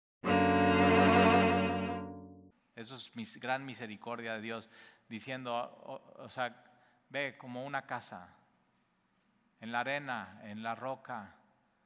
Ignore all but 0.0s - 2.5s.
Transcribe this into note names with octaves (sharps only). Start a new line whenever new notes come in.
F#2 D3 A#3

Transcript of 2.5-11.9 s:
Eso es gran misericordia de Dios, diciendo, o, sea, ve como una casa, en la arena, en la roca,